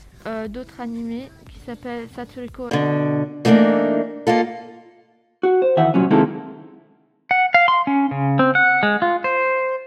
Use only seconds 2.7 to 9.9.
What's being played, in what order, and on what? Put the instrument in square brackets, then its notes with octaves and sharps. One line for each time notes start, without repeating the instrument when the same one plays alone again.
[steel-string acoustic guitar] B2 D3
E3 A3 A#3 C4 D4 D#4
A#3 D#4 F4 A4
[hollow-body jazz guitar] F#4
C5
D#3 E3 E5 F#5
C2 A#2 F#3 C#4
C3 D#3 G#3 A#3 E4 A4
[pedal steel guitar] F#5
F5
C6
C#4
C#3
C4
F#5
G#3
F4
C5